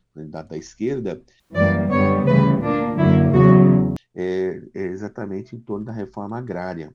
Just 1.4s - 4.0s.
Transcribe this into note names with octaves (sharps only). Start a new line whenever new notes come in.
F#2 E3 G3 A#3 D5
F#2 D3 G3 B3 C#5
D2 C#3 E3 G3 B4
A#2 A#3 D4
F#2 D3 F#3 A#3 E4
E2 C#3 F#3 F#4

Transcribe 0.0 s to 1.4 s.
candidato da esquerda,